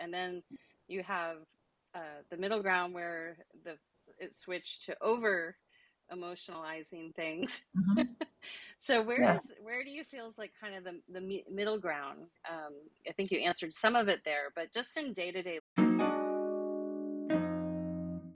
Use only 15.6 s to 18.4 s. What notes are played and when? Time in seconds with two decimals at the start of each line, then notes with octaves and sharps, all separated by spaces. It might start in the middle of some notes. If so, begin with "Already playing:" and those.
15.78 F#3 A#3 C4 D#4
15.99 G#3 D4 F#4 D5 D#5 G#5
17.30 F2 D#4